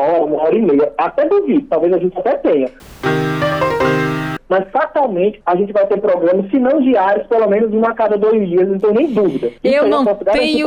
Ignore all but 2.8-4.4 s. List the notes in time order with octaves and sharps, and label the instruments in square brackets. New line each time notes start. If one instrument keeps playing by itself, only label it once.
[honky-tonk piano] C3 D#3
D5
D5
C5
A#4
C3 D#3 C5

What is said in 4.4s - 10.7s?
Mas fatalmente a gente vai ter programas, se não diários, pelo menos uma a cada dois dias, não tenho nem dúvida. Eu não tenho.